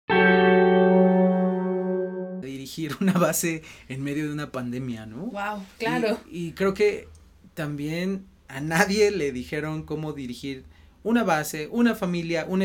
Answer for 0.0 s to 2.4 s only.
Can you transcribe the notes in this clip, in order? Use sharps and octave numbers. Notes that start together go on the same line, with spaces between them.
F#3 F#4 G4 A4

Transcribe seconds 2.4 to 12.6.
dirigir una base en medio de una pandemia, ¿no? Wow, claro. y creo que también a nadie le dijeron cómo dirigir una base, una familia, una